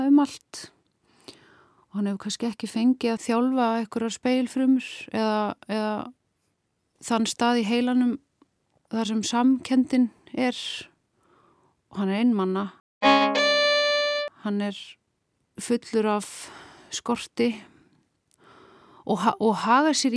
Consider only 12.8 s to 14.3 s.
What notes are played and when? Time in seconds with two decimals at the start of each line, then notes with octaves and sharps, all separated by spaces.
13.02 G#3 C#4
13.35 D5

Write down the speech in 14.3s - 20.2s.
hann er fullur af skorti og, og haga sér